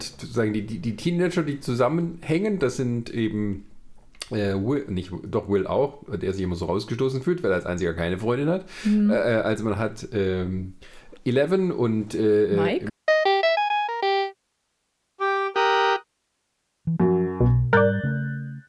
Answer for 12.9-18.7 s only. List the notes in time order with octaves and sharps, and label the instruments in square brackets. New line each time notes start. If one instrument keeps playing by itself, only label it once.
[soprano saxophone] D#5
G4
E5
G#5
G#5
A#4
G4
[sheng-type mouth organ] G4 G5 D6
[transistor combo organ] G4 [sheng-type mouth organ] A#4 D#6 F#6
[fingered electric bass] E3
[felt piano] F#2 F#3 [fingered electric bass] F3
[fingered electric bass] B1 [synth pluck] B2
[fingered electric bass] G#2 G3 [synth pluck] A#4 D5 [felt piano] F#6 G6 A6
[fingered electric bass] C#3 A3 C#4